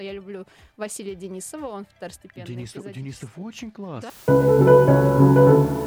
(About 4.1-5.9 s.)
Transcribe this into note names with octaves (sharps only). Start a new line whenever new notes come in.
C#2 B4
B4
A4
C#3 F#3 A4
B4
C#2 C#4 C#5
C#3 F#3
B4
D2 A4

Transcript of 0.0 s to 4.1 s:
Я люблю Василия Денисова, он второстепенный Денисов. Денисов очень классный.